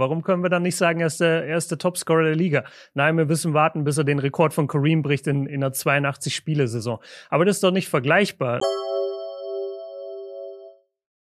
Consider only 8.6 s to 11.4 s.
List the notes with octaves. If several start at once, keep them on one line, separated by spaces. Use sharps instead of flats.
G4 C#5 E5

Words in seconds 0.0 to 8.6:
Warum können wir dann nicht sagen, er ist der, er ist der Topscorer der Liga? Nein, wir müssen warten, bis er den Rekord von Kareem bricht in, in einer 82-Spiele-Saison. Aber das ist doch nicht vergleichbar.